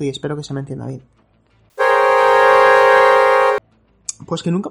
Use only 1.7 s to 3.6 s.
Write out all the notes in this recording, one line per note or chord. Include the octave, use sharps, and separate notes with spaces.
G#4 A#4 C5 C#5 G5